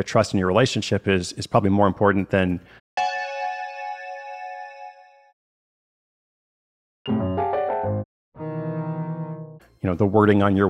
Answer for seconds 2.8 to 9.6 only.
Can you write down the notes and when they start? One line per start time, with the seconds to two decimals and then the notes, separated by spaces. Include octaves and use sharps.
2.97 C#5 F#5 G#5 A6 E7
7.06 A2 C3 F7
7.20 F#2
7.37 G4 F5 G#5 A5
7.53 G4 C#5 D5 F#5
7.68 G#4 C5 E5 F#5 G5 A5
7.83 G#1 C5
8.36 B2 D#3 E3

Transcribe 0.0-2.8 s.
trust in your relationship is is probably more important than